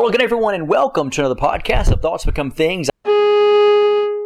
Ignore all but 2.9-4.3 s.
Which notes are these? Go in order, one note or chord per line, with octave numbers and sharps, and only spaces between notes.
G#4